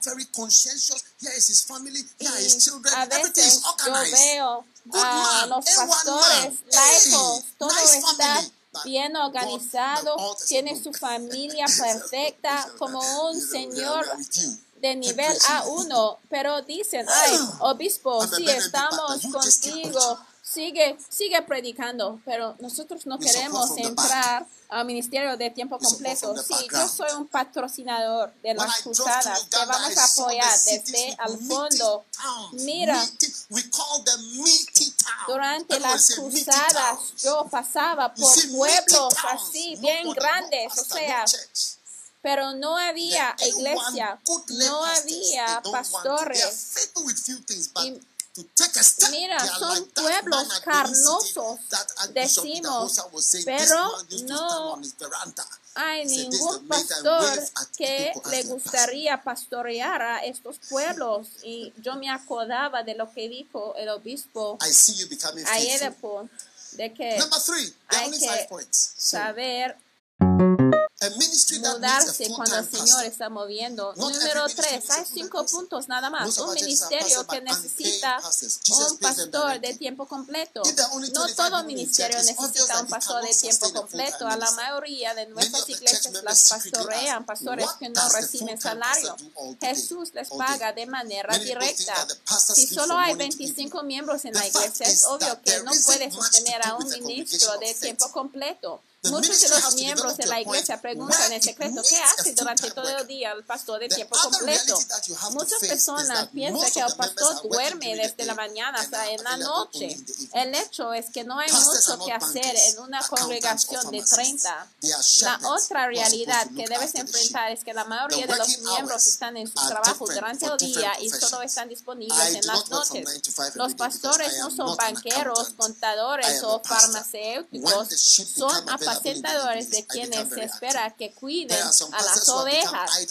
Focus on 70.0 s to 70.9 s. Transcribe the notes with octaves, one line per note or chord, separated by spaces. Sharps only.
F#2
F#3
C3
D#5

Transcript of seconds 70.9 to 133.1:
mudarse cuando el Señor está moviendo. Número tres, hay cinco puntos nada más. Un ministerio que necesita un pastor de tiempo completo. No 25 todo ministerio necesita un pastor de tiempo completo. A la mayoría de nuestras iglesias las pastorean pastores "What que no reciben salario. Jesús les paga de manera directa. Si solo hay morning to 25 evening. miembros en la iglesia, es obvio que no puede sostener a un ministro de tiempo 30. completo. Muchos de los miembros de la iglesia preguntan en secreto, ¿qué hace durante todo el día el pastor de tiempo completo? Muchas personas piensan que el pastor duerme desde la mañana hasta en la noche. El hecho es que no hay mucho que hacer en una congregación de pharmacists. 30. They are La otra realidad que debes enfrentar es que la mayoría de los miembros están en trabajos different durante el día y solo están disponibles en las noches. 9 to 5 every Los pastores no son banqueros, contadores o farmacéuticos, son apacentadores de quienes se espera que cuiden a las ovejas.